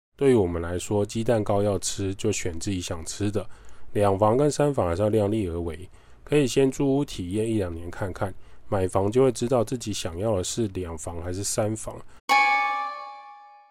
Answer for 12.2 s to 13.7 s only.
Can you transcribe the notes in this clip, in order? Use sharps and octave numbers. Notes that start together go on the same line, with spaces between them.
D5 G#5 C#6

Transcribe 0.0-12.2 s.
对于我们来说，鸡蛋糕要吃就选自己想吃的。两房跟三房还是要量力而为，可以先租屋体验一两年看看，买房就会知道自己想要的是两房还是三房。